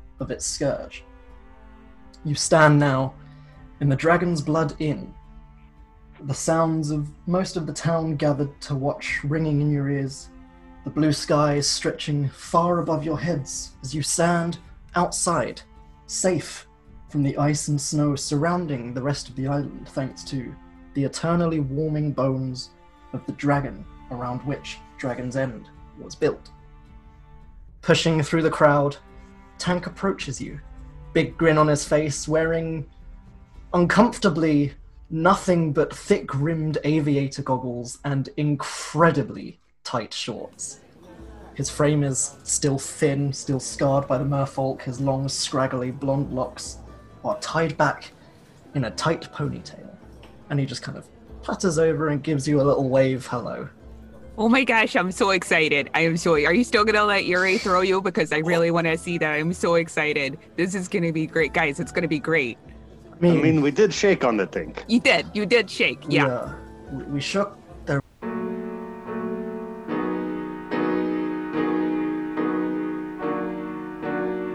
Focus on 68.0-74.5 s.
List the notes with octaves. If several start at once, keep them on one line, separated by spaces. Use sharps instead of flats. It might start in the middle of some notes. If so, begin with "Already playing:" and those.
A#2 F#3 A3
A#2 F#3 A3
D#3 F#3 B3 D#4 G#4
D#3 F#3 B3 D#4 G#4
D#3 F#3 B3 D#4 G#4
D#3 F#3 B3 D#4 G#4
D#3 F#3 A#3 D4 F#4
D#3 F#3 A#3 D4 F#4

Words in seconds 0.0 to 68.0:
of its scourge. You stand now in the Dragon's Blood Inn, the sounds of most of the town gathered to watch ringing in your ears, the blue skies stretching far above your heads as you stand outside, safe from the ice and snow surrounding the rest of the island, thanks to the eternally warming bones of the dragon around which Dragon's End was built. Pushing through the crowd, Tank approaches you, big grin on his face, wearing uncomfortably nothing but thick rimmed aviator goggles and incredibly tight shorts. His frame is still thin, still scarred by the merfolk. His long, scraggly blonde locks are tied back in a tight ponytail. And he just kind of patters over and gives you a little wave hello. Oh my gosh, I'm so excited. I am so. Are you still gonna let Yuri throw you? Because I really want to see that. I'm so excited. This is gonna be great, guys. It's gonna be great. I I mean, mean, we did shake on the thing. You did. You did shake. we, Yeah. uh, we, we shook. There